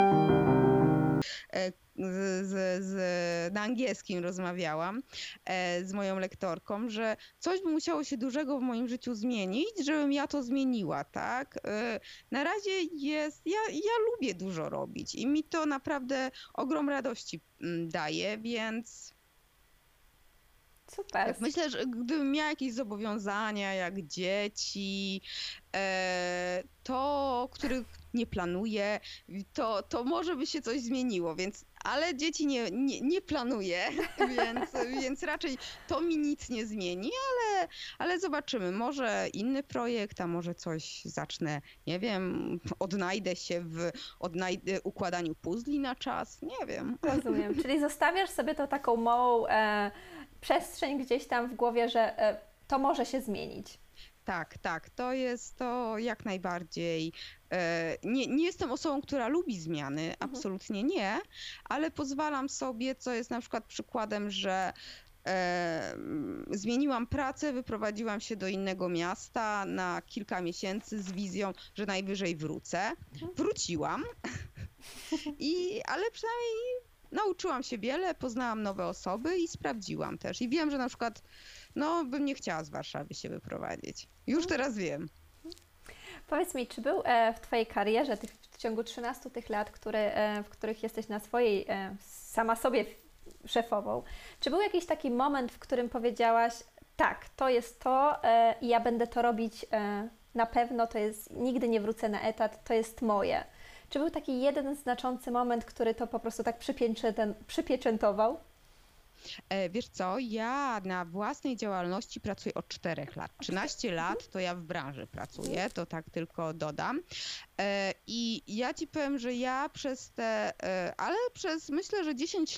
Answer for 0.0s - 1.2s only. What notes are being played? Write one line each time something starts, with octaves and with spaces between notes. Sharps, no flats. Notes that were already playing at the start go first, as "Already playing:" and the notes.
Already playing: G3 G5
D#3
C2
C3
G3
D#3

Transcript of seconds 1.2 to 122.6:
e, z, z, z, na angielskim rozmawiałam e, z moją lektorką, że coś by musiało się dużego w moim życiu zmienić, żebym ja to zmieniła, tak? E, na razie jest, ja, ja lubię dużo robić i mi to naprawdę ogrom radości mm, daje, więc Super. Myślę, że gdybym miała jakieś zobowiązania, jak dzieci, e, to, których nie planuję, to, to może by się coś zmieniło, więc ale dzieci nie, nie, nie planuję, więc, więc raczej to mi nic nie zmieni, ale, ale zobaczymy. Może inny projekt, a może coś zacznę, nie wiem, odnajdę się w odnajdę, układaniu puzli na czas, nie wiem. Rozumiem, czyli zostawiasz sobie to taką małą e, przestrzeń gdzieś tam w głowie, że e, to może się zmienić. Tak, tak, to jest to jak najbardziej. E, nie, nie jestem osobą, która lubi zmiany, mhm. absolutnie nie, ale pozwalam sobie, co jest na przykład przykładem, że E, zmieniłam pracę, wyprowadziłam się do innego miasta na kilka miesięcy z wizją, że najwyżej wrócę. Mhm. Wróciłam, i, ale przynajmniej nauczyłam się wiele, poznałam nowe osoby i sprawdziłam też. I wiem, że na przykład no, bym nie chciała z Warszawy się wyprowadzić. Już mhm. teraz wiem. Powiedz mi, czy był e, w Twojej karierze, tych, w ciągu 13 tych lat, które, e, w których jesteś na swojej, e, sama sobie szefową, czy był jakiś taki moment, w którym powiedziałaś, tak, to jest to i ja będę to robić na pewno, to jest, nigdy nie wrócę na etat, to jest moje. Czy był taki jeden znaczący moment, który to po prostu tak przypieczętował? E, wiesz co, ja na własnej działalności pracuję od 4 lat. 13 lat to ja w branży pracuję, to tak tylko dodam. E, I ja ci powiem, że ja przez te, e, ale przez myślę, że 10